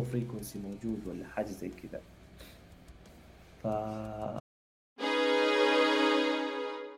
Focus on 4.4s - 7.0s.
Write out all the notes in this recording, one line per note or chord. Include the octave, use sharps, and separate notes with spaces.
C#4 D#4 G#4 B4